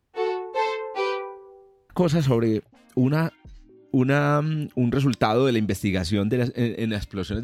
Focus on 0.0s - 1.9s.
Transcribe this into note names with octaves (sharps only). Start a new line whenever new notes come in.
F#4 A4
A4 C5
G4 B4